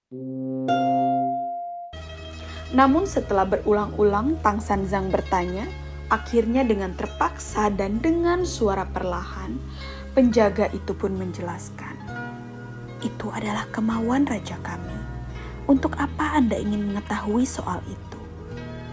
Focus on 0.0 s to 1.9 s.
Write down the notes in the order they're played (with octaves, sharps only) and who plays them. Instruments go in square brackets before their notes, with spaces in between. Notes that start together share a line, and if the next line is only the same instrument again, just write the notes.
[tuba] C3
[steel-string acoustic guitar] F5